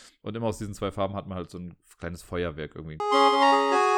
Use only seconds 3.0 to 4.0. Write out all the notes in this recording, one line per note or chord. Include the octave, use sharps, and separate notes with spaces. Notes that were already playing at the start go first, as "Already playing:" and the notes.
Already playing: G#4
C#4 C6
C#4
A#5
G#4
F#4 G#5